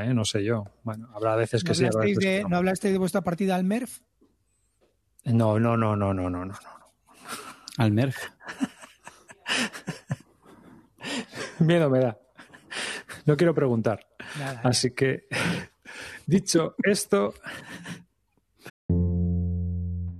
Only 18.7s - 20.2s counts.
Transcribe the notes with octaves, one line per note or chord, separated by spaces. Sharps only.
F2